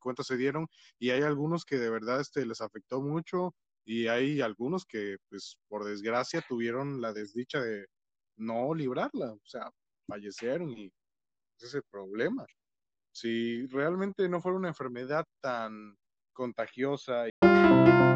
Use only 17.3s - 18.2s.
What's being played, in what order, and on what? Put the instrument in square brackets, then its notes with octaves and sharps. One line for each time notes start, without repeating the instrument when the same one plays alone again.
[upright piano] G3 [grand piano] F4
[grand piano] E4
[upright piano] C3
[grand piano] F4
[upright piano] C3